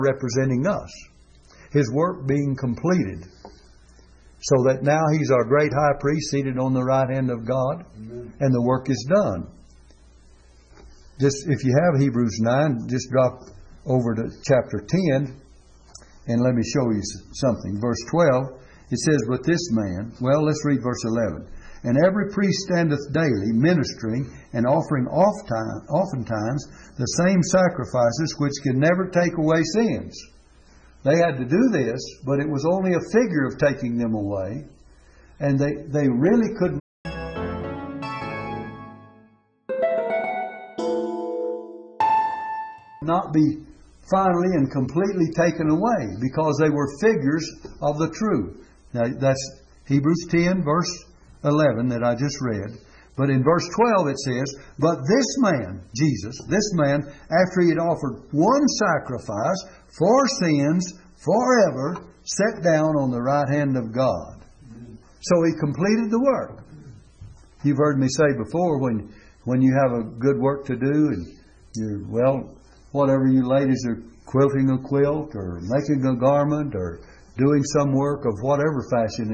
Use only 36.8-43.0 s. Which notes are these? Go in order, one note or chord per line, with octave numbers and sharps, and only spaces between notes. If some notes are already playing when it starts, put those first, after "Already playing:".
C2 E3 C#5 G#6 E7
A1 F2 F3 A3 A4
D3 C#4
C3 E5 A5 C#6 D7 E7
G#1 A2 A3 G#5 C#6
C5
E5
A#4
F#5
F#5
A3 E4 F4 A4 B4
A5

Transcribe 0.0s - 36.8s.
representing us. His work being completed so that now he's our great high priest seated on the right hand of God, Amen. and the work is done. Just if you have Hebrews 9, just drop over to chapter 10 and let me show you something. Verse 12, it says, But this man, well, let's read verse 11. And every priest standeth daily, ministering and offering oft time, oftentimes the same sacrifices which can never take away sins. They had to do this, but it was only a figure of taking them away. And they, they really could